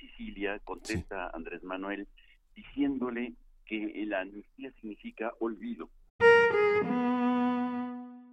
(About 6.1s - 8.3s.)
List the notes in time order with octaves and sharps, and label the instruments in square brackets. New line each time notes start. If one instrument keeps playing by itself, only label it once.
[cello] A#4
G#4
B3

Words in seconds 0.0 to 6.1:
Sicilia contesta a Andrés Manuel diciéndole que la amnistía significa olvido.